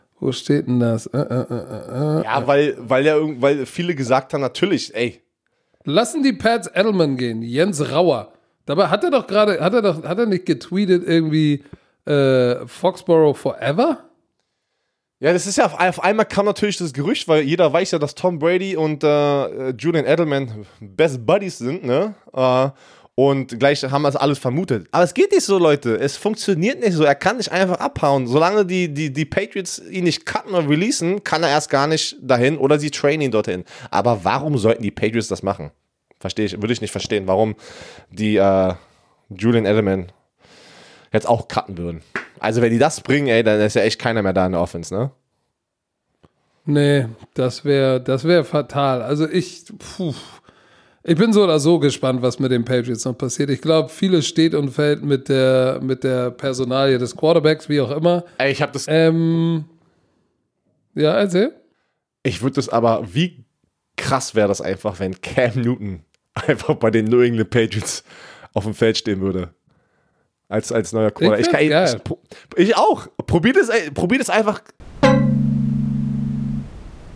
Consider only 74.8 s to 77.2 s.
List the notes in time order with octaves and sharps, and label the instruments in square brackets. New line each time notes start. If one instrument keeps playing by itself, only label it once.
[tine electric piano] C#3 G#3 A#3 [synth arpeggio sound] C#4 C5 B6